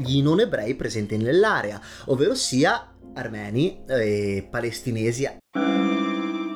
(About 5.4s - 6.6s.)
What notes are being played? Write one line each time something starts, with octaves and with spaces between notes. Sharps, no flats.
G3 G#3 C4 C#4 D#4 E4 B4 D6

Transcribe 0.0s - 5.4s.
gli non ebrei presenti nell'area ovvero sia armeni e palestinesi,